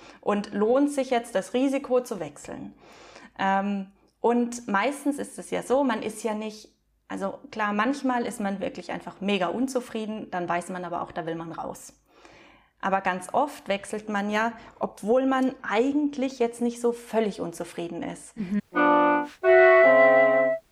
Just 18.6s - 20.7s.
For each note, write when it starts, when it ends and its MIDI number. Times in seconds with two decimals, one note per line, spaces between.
18.75 19.20 53
18.75 19.20 59
18.75 19.20 62
19.45 19.81 66
19.45 20.52 76
19.83 20.48 49
19.83 20.48 60